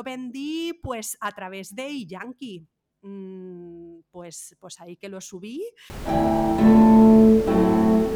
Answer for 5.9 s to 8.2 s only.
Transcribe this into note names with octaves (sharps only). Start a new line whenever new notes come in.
D2 E3 E4 G5
A2 D3 A3 F4 A4 E5
A2 F#3 A3 C4 E4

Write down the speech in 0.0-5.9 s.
vendí pues a través de eYankee. Mm, pues, pues ahí que lo subí